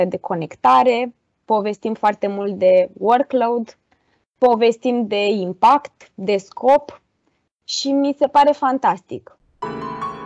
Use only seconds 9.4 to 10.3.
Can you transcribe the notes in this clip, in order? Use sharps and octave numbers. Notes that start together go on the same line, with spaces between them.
D#2 C#3 E3 A3 B5
C6
C#6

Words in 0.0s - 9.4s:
de conectare, povestim foarte mult de workload, povestim de impact, de scop și mi se pare fantastic.